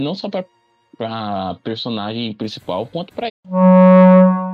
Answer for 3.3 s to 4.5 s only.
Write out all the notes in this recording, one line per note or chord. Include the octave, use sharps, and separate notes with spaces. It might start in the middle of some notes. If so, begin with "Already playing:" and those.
F#3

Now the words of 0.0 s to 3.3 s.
não só pra, pra personagem principal, quanto pra